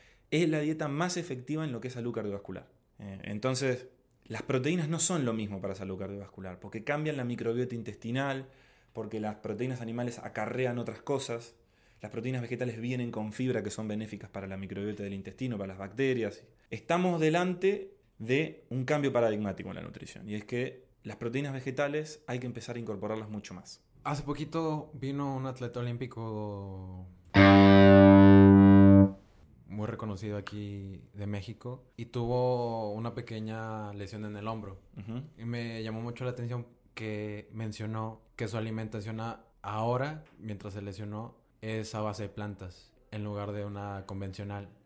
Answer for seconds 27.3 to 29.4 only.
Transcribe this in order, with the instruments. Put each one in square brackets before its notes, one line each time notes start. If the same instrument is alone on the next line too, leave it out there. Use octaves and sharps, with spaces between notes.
[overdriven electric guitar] G2